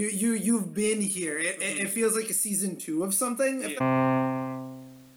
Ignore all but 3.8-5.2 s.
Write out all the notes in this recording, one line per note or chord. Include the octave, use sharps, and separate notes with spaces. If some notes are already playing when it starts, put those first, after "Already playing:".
Already playing: C3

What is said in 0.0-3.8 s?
You you you've been here. It, it, it feels like a season two of something, if Yeah.